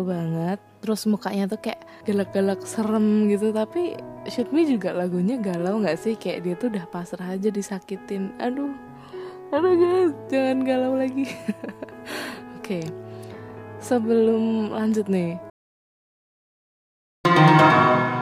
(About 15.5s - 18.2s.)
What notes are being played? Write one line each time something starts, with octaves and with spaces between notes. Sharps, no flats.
F3
D#3
D#3
G#2
B2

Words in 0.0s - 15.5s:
banget. terus mukanya tuh kayak galak-galak serem gitu tapi Shoot Me juga lagunya galau nggak sih kayak dia tuh udah pasrah aja disakitin aduh aduh guys jangan galau lagi oke okay. sebelum lanjut nih